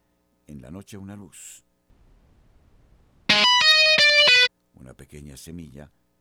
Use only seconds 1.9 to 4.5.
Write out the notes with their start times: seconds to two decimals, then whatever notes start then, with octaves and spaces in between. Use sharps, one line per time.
3.30 G#3
3.44 B5
3.61 D#5
3.99 D5
4.28 B4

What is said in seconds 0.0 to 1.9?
En la noche una luz,